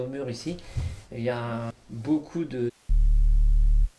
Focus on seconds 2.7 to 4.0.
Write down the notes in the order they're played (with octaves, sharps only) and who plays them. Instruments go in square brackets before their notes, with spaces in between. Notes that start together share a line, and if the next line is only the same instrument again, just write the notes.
[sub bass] D1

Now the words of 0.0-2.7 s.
au mur ici. Il y a beaucoup de,